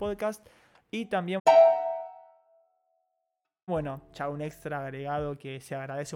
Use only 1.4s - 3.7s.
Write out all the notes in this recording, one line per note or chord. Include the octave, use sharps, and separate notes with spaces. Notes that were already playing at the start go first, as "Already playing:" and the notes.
E5 F#5 G5 A#5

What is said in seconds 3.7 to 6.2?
bueno, ya un extra agregado que se agradece